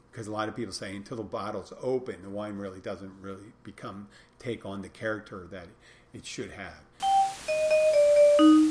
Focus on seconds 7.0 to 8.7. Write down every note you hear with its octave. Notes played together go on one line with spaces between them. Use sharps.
G5
D#5
D#5
D5
D5
D#4